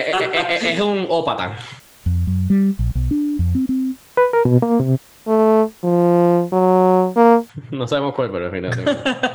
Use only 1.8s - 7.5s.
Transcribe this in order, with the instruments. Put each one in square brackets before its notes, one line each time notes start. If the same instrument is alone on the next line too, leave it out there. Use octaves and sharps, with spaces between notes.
[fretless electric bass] F2
F#2
G3
A#1
B1
D4
F2
C4
C4
[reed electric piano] B4
A#4
B2
A#3
C3
[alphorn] A3
F3
F#3
A#3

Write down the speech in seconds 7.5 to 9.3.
no sabemos cuál, pero definitivamente.